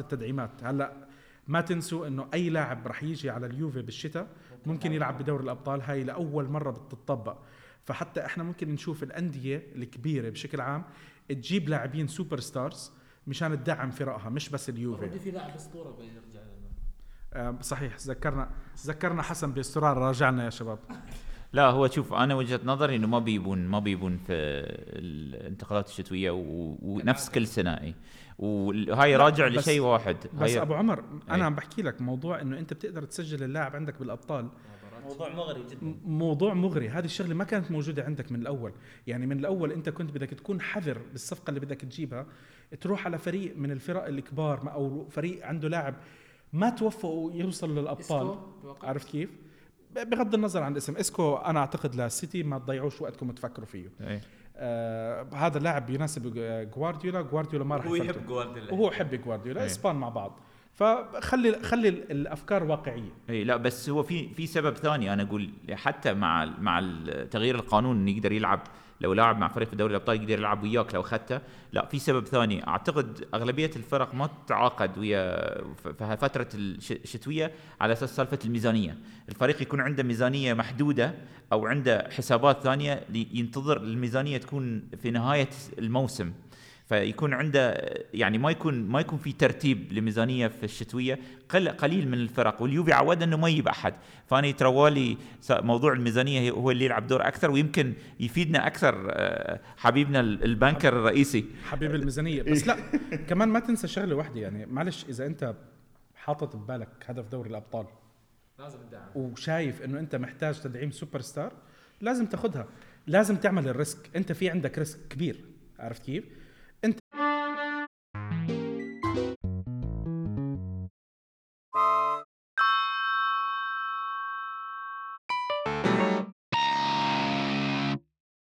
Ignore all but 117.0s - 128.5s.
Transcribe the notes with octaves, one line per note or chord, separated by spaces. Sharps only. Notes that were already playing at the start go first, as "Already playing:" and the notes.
D4
D4
G#2
E3
A#3 C#4 G4 A#4
B6
D#2 G#2 E4 C6 B6 C7
C4 D#4 F#4 B4
F#2
B2
A1
E3
G#2
C#3
F#2
D3 E5 C6 D#6
C#6 E6 G6
B5 D7
D5
D2 A4
B1 B2 E3 F#3 G3 A3
D#4 C#5
C#2 A#5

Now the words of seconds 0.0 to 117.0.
التدعيمات؟ هلأ ما تنسوا إنه أي لاعب رح يجي على اليوفي بالشتاء ممكن يلعب بدوري الأبطال هاي لأول مرة بتطبق فحتى إحنا ممكن نشوف الأندية الكبيرة بشكل عام تجيب لاعبين superstars مشان تدعم فرقها مش بس اليوفي. already في لاعب أسطورة بيرجع لنا. آه، صحيح ذكرنا ذكرنا حسن باسترار راجعنا يا شباب. لا هو شوف أنا وجهة نظري إنه ما بيبون ما بيبون في الانتقالات الشتوية و... ونفس كل سنة اي وهاي راجع لشيء واحد. بس هاي أبو عمر أي. أنا عم بحكي لك موضوع إنه أنت بتقدر تسجل اللاعب عندك بالأبطال. موضوع مغري جدا. موضوع مغري. هذه الشغلة ما كانت موجودة عندك من الأول. يعني من الأول أنت كنت بدك تكون حذر بالصفقة اللي بدك تجيبها تروح على فريق من الفرق الكبار أو فريق عنده لاعب ما توفقوا يوصل للأبطال. عرفت كيف؟ بغض النظر عن الاسم إسكو أنا أعتقد للسيتي ما تضيعوش وقتكم تفكروا فيه أي. آه هذا اللاعب يناسب جوارديولا جوارديولا ما راح هو. يحب جوارديولا وهو حب جوارديولا. إسبان مع بعض فخلي خلي ال- الأفكار واقعية إي لا بس هو في في سبب ثاني أنا أقول حتى مع مع تغيير القانون انه يقدر يلعب لو لاعب مع فريق في دوري الأبطال يقدر يلعب وياك لو أخذته. لا في سبب ثاني. أعتقد أغلبية الفرق ما تتعاقد ويا في فترة الش- الشتوية على أساس سالفة الميزانية. الفريق يكون عنده ميزانية محدودة أو عنده حسابات ثانية ينتظر الميزانية تكون في نهاية الموسم. فيكون عنده يعني ما يكون ما يكون في ترتيب لميزانية في الشتوية. قل قليل من الفرق واليوفي عودنا إنه ما يجيب أحد. فأنا تروالي س- موضوع الميزانية هو اللي يلعب دور أكثر ويمكن يفيدنا أكثر آه، حبيبنا ال- البنكر الرئيسي. حبيب الميزانية. بس لا كمان ما تنسى شغلة واحدة يعني معلش إذا أنت حاطط ببالك هدف دوري الأبطال لازم الدعم وشايف إنه أنت محتاج تدعيم سوبر ستار لازم تاخذها لازم تعمل ال risk. أنت في عندك risk كبير. عرفت كيف؟ انت